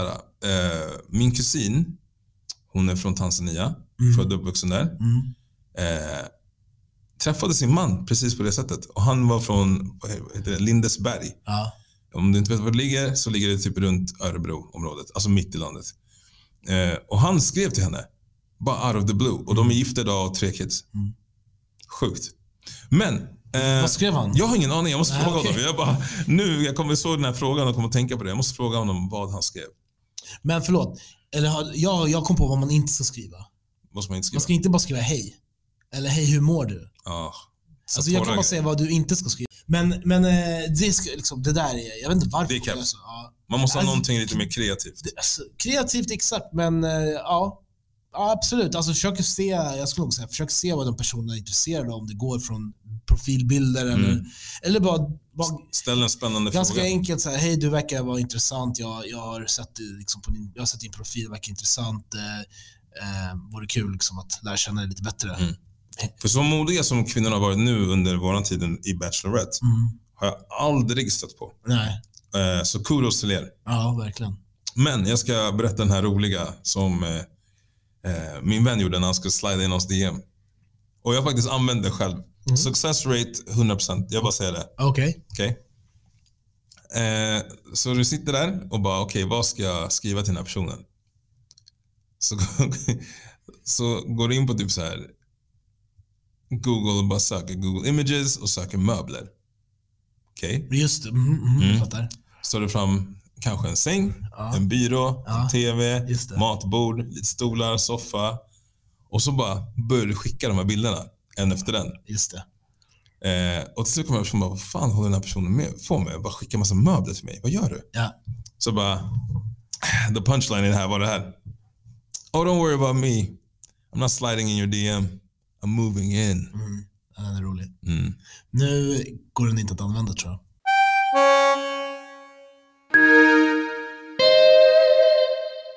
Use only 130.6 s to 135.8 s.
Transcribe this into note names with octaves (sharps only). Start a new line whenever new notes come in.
G5
C#4
D#4 A#4 G#6
C5 D#5